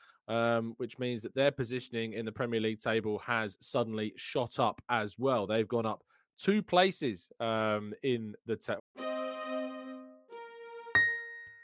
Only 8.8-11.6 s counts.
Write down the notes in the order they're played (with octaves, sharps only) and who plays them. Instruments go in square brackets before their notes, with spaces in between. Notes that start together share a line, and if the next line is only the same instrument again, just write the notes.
[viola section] C4 D#5
A#4
[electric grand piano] A#6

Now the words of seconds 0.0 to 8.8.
um, which means that their positioning in the Premier League table has suddenly shot up as well. They've gone up two places um, in the table.